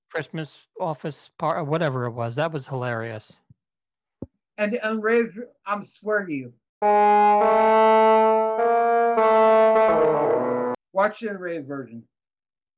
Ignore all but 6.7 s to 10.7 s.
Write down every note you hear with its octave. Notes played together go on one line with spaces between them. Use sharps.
G#3
A3
A#3
A3
A3
E3
D#3
D3
A#2
B2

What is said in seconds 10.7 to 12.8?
watch the unrated version.